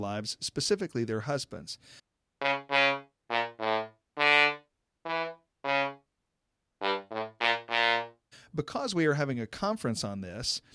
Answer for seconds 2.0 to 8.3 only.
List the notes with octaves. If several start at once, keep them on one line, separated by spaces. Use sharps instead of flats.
C#3
C#3
A#2
A2
D3
E3
C#3
G2
A2
A#2
A#2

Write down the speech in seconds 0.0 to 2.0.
lives, specifically their husbands.